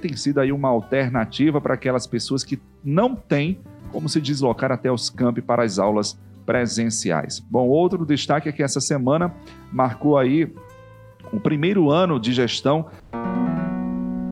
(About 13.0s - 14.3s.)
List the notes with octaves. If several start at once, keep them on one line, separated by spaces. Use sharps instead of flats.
A#2
F#3
B3
E3
F#3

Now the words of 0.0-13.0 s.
têm sido aí uma alternativa para aquelas pessoas que não têm como se deslocar até os campi para as aulas presenciais. Bom, outro destaque é que essa semana marcou aí o primeiro ano de gestão